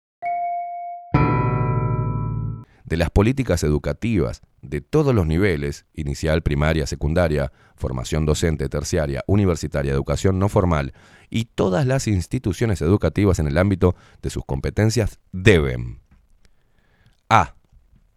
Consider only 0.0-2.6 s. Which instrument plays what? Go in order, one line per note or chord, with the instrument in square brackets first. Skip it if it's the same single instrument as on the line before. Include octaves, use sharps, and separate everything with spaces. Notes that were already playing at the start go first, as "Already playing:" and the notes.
[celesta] F5 C#7
[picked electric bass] A1 D3 [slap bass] B2 [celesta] B5 E6 D7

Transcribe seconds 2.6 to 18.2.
de las políticas educativas de todos los niveles, inicial, primaria, secundaria, formación docente, terciaria, universitaria, educación no formal y todas las instituciones educativas en el ámbito de sus competencias deben a.